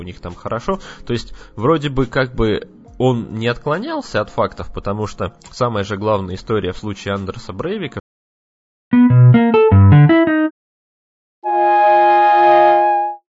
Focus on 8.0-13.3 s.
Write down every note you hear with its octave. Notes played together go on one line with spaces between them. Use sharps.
B3
B2
A#3
A4
G2
D3
E4
D#4
F4 D#5 G#5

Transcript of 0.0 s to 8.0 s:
у них там хорошо. То есть, вроде бы, как бы он не отклонялся от фактов, потому что самая же главная история в случае Андерса Брейвика,